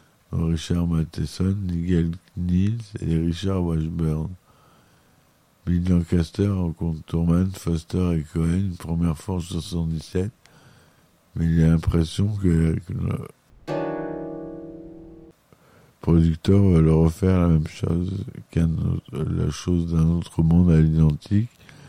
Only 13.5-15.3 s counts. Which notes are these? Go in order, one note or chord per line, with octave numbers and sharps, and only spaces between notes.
D#3 E3 F#3 D4